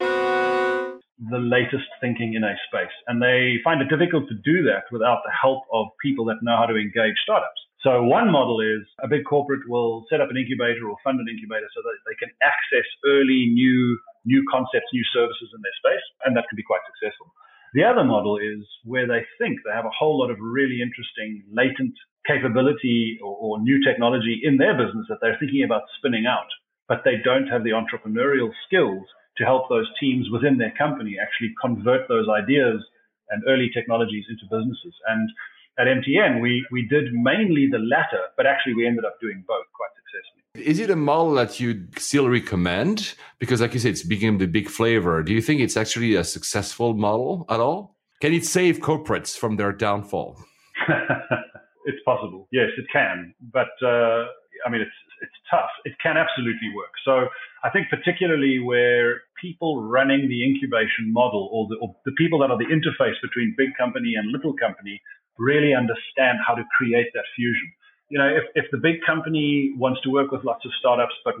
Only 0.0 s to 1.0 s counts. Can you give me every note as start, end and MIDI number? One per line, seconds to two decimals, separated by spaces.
0.01 0.95 59
0.01 0.95 60
0.01 0.95 66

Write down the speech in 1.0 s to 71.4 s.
the latest thinking in a space, and they find it difficult to do that without the help of people that know how to engage startups. So one model is a big corporate will set up an incubator or fund an incubator so that they can access early new new concepts, new services in their space, and that can be quite successful. The other model is where they think they have a whole lot of really interesting latent capability or, or new technology in their business that they're thinking about spinning out, but they don't have the entrepreneurial skills to help those teams within their company actually convert those ideas and early technologies into businesses. And at MTN, we, we did mainly the latter, but actually we ended up doing both quite successfully. Is it a model that you still recommend? Because, like you said, it's become the big flavor. Do you think it's actually a successful model at all? Can it save corporates from their downfall? it's possible. Yes, it can. But uh, I mean, it's it's tough. It can absolutely work. So I think particularly where people running the incubation model or the, or the people that are the interface between big company and little company really understand how to create that fusion. You know, if, if the big company wants to work with lots of startups, but